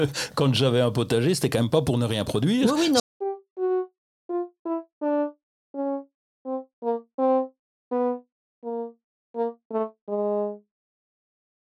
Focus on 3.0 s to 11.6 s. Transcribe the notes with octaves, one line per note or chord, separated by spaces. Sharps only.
G4
F#4
F4
E4
D4
C#4
C4
A#3
C4
B3
A#3
A#3
A3
G#3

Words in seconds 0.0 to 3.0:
quand j'avais un potager, c'était quand même pas pour ne rien produire, Oui, oui, non,